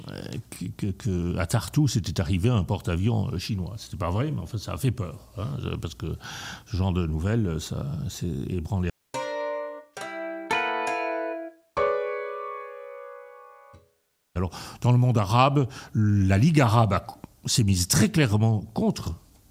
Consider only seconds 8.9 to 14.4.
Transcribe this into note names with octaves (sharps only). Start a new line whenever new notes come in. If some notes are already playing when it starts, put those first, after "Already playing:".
D4 A#4 C5
G3 E4
A#3 E4 A4 B4 F#5
E4 F5
G#4 B4 C#5 D5 C#6 D6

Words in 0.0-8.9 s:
que, Tartou, c'était arrivé un porte-avions chinois. C'était pas vrai, mais enfin, ça a fait peur, hein, parce que ce genre de nouvelles, ça s'est ébranlé.